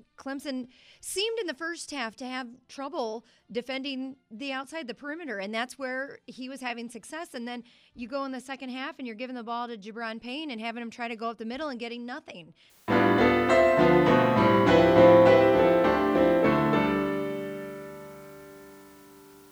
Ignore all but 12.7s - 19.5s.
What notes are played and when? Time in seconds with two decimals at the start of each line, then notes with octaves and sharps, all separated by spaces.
12.88 A2 G3 B3 D4 F4
13.18 B3 F4 A4
13.48 C4 F4 C5 E5
13.77 D3 F3 B3 F4
14.06 B2 A3 C4
14.36 A2 G3 C4
14.66 F3 C4 E4 G4 B4
14.96 A2 F3 C4 F4
15.25 C4 E4 G4 B4 E5
15.54 F3 C4 E4 A4
15.84 A3 D4 G4 C5
16.14 F3 C4 E4
16.43 D3 A3 E4 A4
16.73 G3 D4 A4